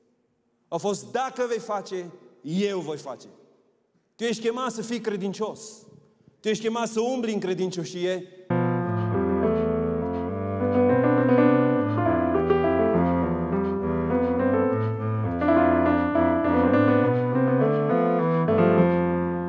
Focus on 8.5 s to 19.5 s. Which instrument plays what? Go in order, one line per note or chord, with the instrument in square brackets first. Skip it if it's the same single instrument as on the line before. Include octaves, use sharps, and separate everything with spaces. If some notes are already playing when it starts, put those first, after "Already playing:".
Already playing: [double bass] B2 [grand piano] F3
[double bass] A2
[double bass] F2 [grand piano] G3
[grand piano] G3
[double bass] E2 [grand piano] A3
[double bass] F2
G2
[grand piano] B3
B3
[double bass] B2 [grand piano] C4
[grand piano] D4
C4
B3
D4
[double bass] C3
A2
[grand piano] F4
[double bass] F2 [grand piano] E4
[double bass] E2 [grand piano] G4
[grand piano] G4
[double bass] F2 [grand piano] E4
[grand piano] A3
[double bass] F2 [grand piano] F3
[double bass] E2
[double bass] F2 [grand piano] G3
[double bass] E2
[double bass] F2 [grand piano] B3
[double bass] G2 [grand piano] C4
[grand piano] A4
[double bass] A2
A2
F2
[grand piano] D4
E4
F4
D4
[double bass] F2 [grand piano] E4
[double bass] F2 [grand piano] D4
[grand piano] B3
C4
[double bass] A2 [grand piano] D4
[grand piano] B3
[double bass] B2
[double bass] C3 [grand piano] C4
[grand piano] B3
[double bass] D3 [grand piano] A3
[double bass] F3 [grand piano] B3
[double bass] E3
[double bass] G2 [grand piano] A3
[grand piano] F3
G3
[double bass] F2 [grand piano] F3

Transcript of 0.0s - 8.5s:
a fost dacă vei face, eu voi face. Tu ești chemat să fii credincios. Tu ești chemat să umbli în credincioșie,